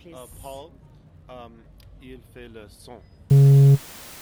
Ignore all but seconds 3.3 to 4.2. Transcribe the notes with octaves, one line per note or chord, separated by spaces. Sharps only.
C#3